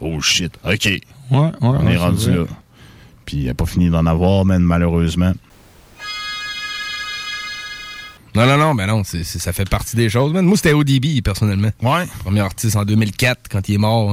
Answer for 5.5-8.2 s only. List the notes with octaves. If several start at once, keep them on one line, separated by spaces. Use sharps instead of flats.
D#6 F#6 G#6 C7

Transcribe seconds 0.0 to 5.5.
Oh shit, ok. Ouais, ouais. On ouais, est rendu là. Puis il n'a pas fini d'en avoir, man, malheureusement.